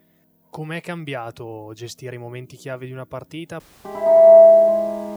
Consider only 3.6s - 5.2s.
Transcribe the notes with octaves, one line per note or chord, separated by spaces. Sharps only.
G#3 G4
E4
D#4
E4
G#3
G#3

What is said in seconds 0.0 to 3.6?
Com'è cambiato gestire i momenti chiave di una partita?